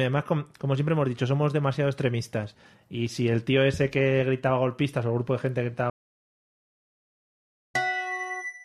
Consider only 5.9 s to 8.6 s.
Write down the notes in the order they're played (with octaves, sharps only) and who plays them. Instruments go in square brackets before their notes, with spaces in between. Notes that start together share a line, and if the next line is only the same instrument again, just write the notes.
[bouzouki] F#4 [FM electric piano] B6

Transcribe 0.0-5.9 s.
Y además, com- como, siempre hemos dicho, somos demasiado extremistas. Y si el tío ese que gritaba golpistas o el grupo de gente que gritaba